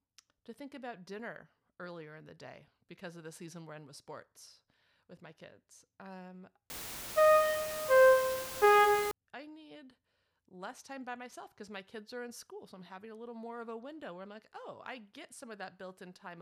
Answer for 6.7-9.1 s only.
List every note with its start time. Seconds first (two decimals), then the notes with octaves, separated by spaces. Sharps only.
7.17 D#5
7.89 C5
8.62 G#4